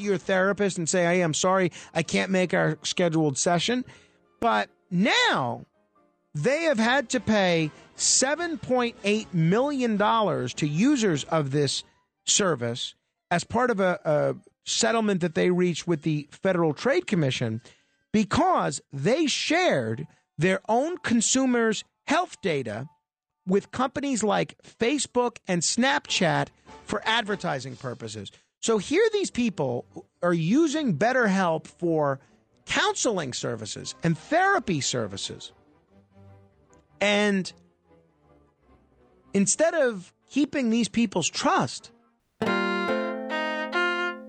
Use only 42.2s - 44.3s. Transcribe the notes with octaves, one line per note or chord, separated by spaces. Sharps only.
A3
G3 A#3 F4
A3 C4
D#4
F4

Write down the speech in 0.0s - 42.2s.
your therapist and say, "Hey, I'm sorry, I can't make our scheduled session." But now they have had to pay $7.8 million to users of this service as part of a, a settlement that they reached with the Federal Trade Commission because they shared their own consumers' health data with companies like Facebook and Snapchat for advertising purposes. So here these people are using BetterHelp for counseling services and therapy services. And instead of keeping these people's trust,